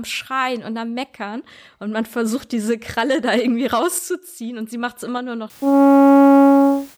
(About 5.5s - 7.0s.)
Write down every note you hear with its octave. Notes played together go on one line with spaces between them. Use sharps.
C#4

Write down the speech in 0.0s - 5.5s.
Schreien und am Meckern und man versucht diese Kralle da irgendwie rauszuziehen und sie macht es immer nur noch